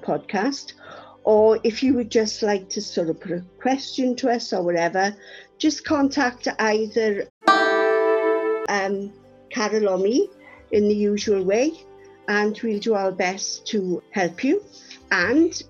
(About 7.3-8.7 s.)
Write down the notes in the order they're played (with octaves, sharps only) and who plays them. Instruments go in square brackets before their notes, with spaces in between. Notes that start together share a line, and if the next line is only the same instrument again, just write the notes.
[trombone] E4 [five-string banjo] G4 [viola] A4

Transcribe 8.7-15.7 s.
um, Carol or me in the usual way, and we'll do our best to help you. And